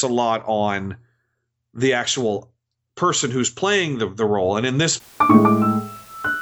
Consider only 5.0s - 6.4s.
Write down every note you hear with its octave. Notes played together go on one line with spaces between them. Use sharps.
D6
A2 G#3 C#6
D6
E6
F#6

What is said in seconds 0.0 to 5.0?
a lot on the actual person who's playing the, the role, and in this